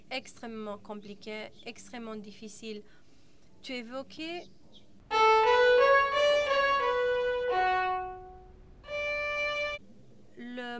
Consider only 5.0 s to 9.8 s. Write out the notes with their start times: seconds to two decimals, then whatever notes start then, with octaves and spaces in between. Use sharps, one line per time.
5.12 A4
5.46 B4
5.80 C#5
6.14 D5
6.48 C#5
6.82 B4
7.50 F#4
8.87 D5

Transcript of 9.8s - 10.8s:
le